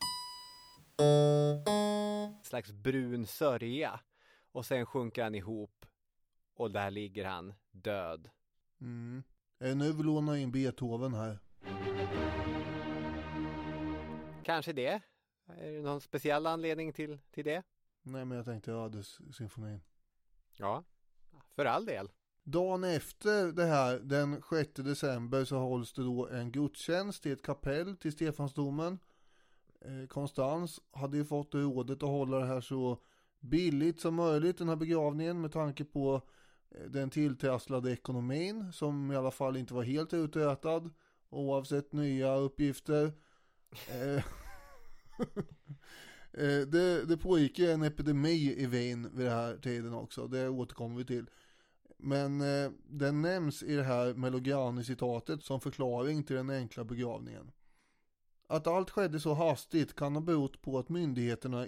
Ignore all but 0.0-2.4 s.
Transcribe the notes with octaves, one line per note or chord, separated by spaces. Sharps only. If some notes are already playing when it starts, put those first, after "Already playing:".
B5
D3
G#3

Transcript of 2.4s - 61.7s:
slags brun sörja och sen sjunker han ihop och där ligger han död. Mm. Eh, nu vill låna in Beethoven här. Kanske det. Är det någon speciell anledning till, till det? Nej, men jag tänkte Ödes-symfonin. Ja, för all del. Dagen efter det här, den 6 december, så hålls det då en gudstjänst i ett kapell till Stefansdomen. Eh, Konstans hade ju fått rådet att hålla det här så billigt som möjligt, den här begravningen, med tanke på den tilltrasslade ekonomin, som i alla fall inte var helt utötad, oavsett nya uppgifter. Eh, det, det pågick ju en epidemi i Wien vid den här tiden också, det återkommer vi till. Men eh, den nämns i det här Melograni-citatet som förklaring till den enkla begravningen. Att allt skedde så hastigt kan ha berott på att myndigheterna